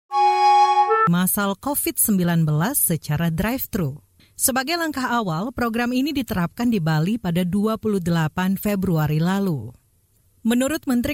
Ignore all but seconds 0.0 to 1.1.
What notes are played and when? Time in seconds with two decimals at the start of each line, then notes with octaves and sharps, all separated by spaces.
0.12 F#4 G#5 C#6
0.89 A4